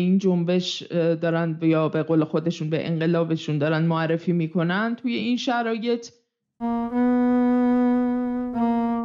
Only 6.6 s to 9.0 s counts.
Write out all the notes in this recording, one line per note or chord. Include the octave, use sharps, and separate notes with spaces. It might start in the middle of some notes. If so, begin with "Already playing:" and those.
Already playing: A#3
B3
A#3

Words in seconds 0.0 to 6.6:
این جنبش دارن یا به قول خودشون به انقلابشون دارن معرفی می‌کنن. توی این شرایط